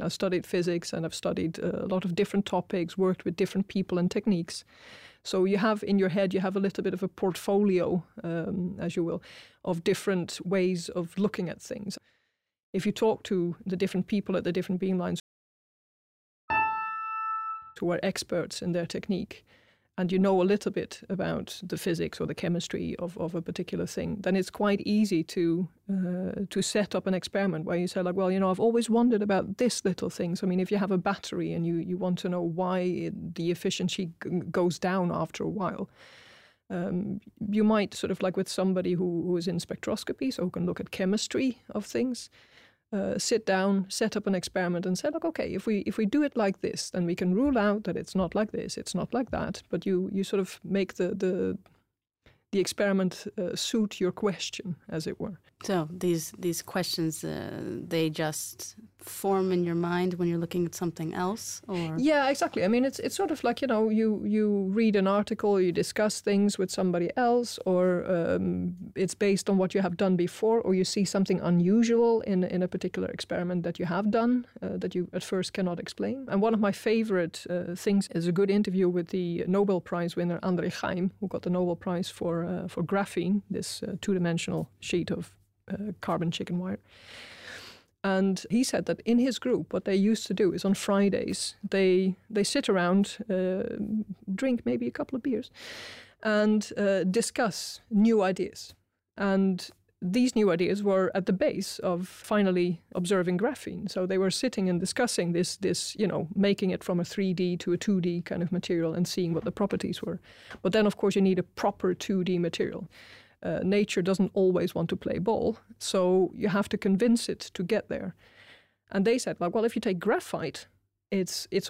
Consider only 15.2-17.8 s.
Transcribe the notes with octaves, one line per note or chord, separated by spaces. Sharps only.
A5 E6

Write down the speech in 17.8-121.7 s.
who are experts in their technique and you know a little bit about the physics or the chemistry of, of a particular thing, then it's quite easy to uh, to set up an experiment where you say like, well, you know, I've always wondered about this little thing. So I mean, if you have a battery and you you want to know why it, the efficiency g- goes down after a while. Um, you might sort of like with somebody who, who is in spectroscopy, so who can look at chemistry of things, uh, sit down, set up an experiment, and say, look, okay, if we if we do it like this, then we can rule out that it's not like this, it's not like that. But you you sort of make the the the experiment uh, suit your question, as it were. So these these questions, uh, they just form in your mind when you're looking at something else, or yeah, exactly. I mean, it's it's sort of like you know, you you read an article, you discuss things with somebody else, or um, it's based on what you have done before, or you see something unusual in in a particular experiment that you have done uh, that you at first cannot explain. And one of my favorite uh, things is a good interview with the Nobel Prize winner André Geim, who got the Nobel Prize for uh, for graphene, this uh, two-dimensional sheet of uh, carbon chicken wire. And he said that in his group, what they used to do is on Fridays they they sit around, uh, drink maybe a couple of beers, and uh, discuss new ideas. And these new ideas were at the base of finally observing graphene. So they were sitting and discussing this, this, you know, making it from a 3D to a 2D kind of material and seeing what the properties were. But then, of course, you need a proper 2D material. Uh, nature doesn't always want to play ball, so you have to convince it to get there. And they said, like, well, if you take graphite, it's it's